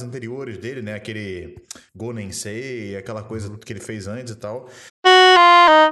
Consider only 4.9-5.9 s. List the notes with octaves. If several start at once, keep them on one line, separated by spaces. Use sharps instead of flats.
F#4
F4
D#4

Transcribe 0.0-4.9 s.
anteriores dele, né? Aquele Gonensei, aquela coisa que ele fez antes e tal.